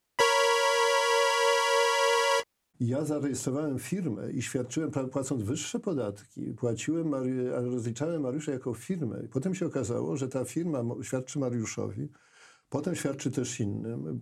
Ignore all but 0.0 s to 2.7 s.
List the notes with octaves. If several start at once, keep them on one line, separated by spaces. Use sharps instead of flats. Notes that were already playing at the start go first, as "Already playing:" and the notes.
A#4 C#5 B5